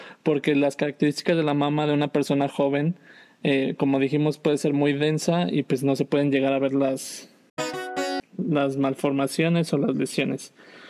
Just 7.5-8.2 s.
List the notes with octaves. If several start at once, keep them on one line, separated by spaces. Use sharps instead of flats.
B3 D#4
F#4
C#4 F#4